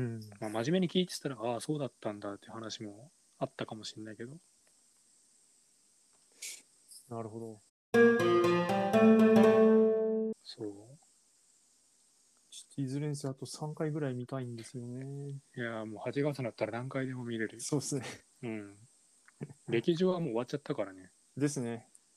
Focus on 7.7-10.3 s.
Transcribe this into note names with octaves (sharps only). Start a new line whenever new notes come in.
A#3
F3
F3
G3
A3
A3
G3
A3